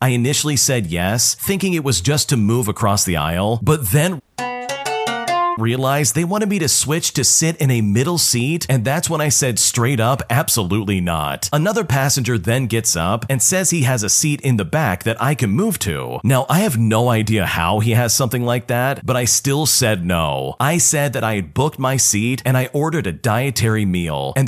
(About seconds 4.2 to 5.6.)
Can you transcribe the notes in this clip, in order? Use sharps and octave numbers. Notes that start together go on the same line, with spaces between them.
B3
C#4
A4 F#5
A#3 F#5
F4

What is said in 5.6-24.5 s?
realized they wanted me to switch to sit in a middle seat, and that's when I said straight up, absolutely not. Another passenger then gets up and says he has a seat in the back that I can move to. Now, I have no idea how he has something like that, but I still said no. I said that I had booked my seat and I ordered a dietary meal, and